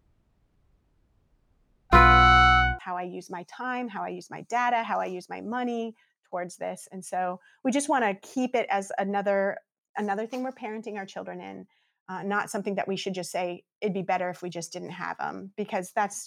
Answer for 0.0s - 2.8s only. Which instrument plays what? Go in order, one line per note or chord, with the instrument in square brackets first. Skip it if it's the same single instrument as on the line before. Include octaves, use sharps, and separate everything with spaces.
[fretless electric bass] B1 [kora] F4 B4 [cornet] F#5 [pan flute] E6